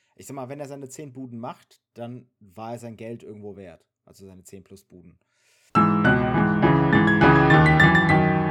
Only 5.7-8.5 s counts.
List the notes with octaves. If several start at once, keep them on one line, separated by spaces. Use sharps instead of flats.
G#2 E3 E6
C#2 B2 F#6
G#2 E3
C#2 C#3 E3
G#2 E3 A6
G#6
C#2 C#3 E3 F#6
G#6
D#2 D#3 A6
B6
F#2 E3 A6
A6
F#2 D#3 B6